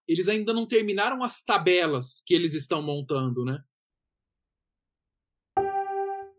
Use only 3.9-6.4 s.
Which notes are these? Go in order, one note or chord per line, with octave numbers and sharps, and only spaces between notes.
G4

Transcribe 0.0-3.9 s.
Eles ainda não terminaram as tabelas que eles estão montando, né?